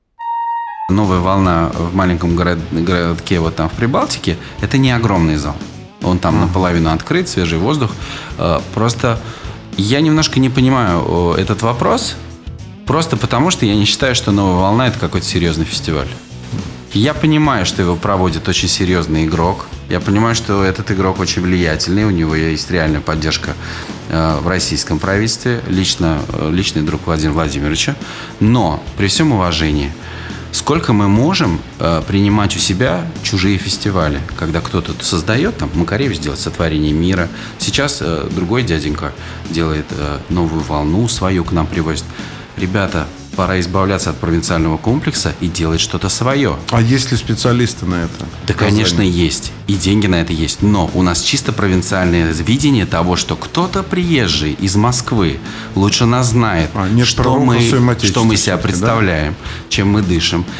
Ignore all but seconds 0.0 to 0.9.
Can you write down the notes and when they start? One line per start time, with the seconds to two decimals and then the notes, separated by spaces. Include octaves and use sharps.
0.19 A#5
0.46 A#5
0.67 G#5
0.72 A5